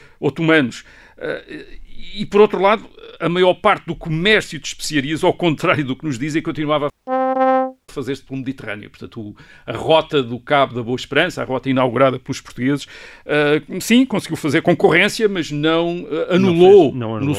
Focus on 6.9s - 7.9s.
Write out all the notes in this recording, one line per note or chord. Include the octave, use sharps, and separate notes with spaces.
C4
C4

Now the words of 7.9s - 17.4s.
fazer-se pelo Mediterrâneo. Portanto, a rota do Cabo da Boa Esperança, a rota inaugurada pelos portugueses, eh, sim, conseguiu fazer concorrência, mas não eh, anulou, fez- não no anulou.